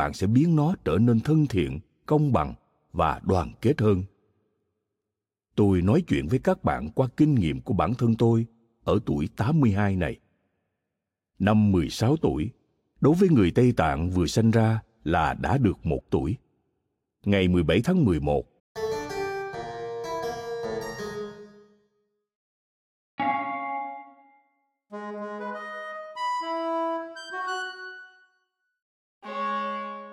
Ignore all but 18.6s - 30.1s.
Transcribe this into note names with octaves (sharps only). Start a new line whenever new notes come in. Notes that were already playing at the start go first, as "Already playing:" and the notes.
A3
D4
G4
A#2
E4
A#3
A2
A#5
G#3
C#4 F5
G#3
G#3
B4
D#5
B5
E4
G6
F#4
F#6
G#3 C#5